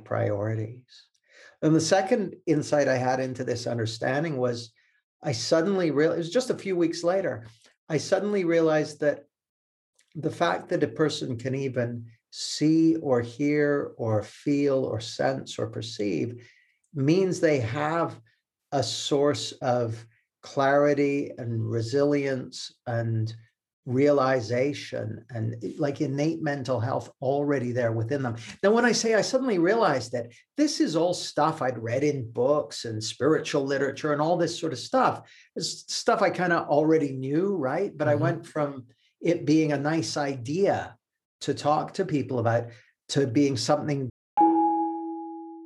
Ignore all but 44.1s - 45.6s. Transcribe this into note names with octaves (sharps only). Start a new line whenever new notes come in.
E4 G#5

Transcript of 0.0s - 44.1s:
priorities. And the second insight I had into this understanding was I suddenly realized, it was just a few weeks later, I suddenly realized that the fact that a person can even see or hear or feel or sense or perceive means they have a source of clarity and resilience and realization and like innate mental health already there within them. Then, when I say I suddenly realized that this is all stuff I'd read in books and spiritual literature and all this sort of stuff, it's stuff I kind of already knew, right? But mm-hmm. I went from it being a nice idea to talk to people about to being something